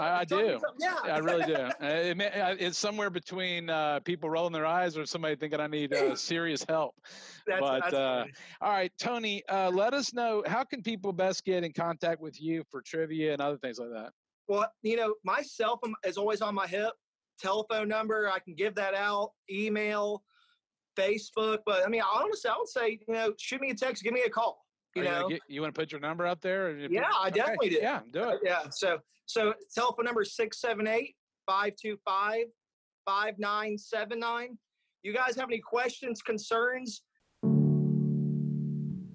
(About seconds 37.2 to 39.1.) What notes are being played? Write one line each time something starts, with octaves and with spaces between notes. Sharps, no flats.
D3 F#3 A3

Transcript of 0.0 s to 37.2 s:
I, I You tell me do. Yeah, I really do. Uh, it may, uh, it's somewhere between uh, people rolling their eyes or somebody thinking I need uh, serious help. That's, but, that's uh. All right, Tony, uh, let us know how can people best get in contact with you for trivia and other things like that. Well, you know, my cell phone is always on my hip. Telephone number, I can give that out. Email, Facebook. But I mean, honestly, I would say, you know, shoot me a text, give me a call. You Are know, gonna get- you want to put your number out there? Yeah, I Okay, definitely do. Yeah, do it. yeah. So, so telephone number is 678 525 5979. You guys have any questions, concerns?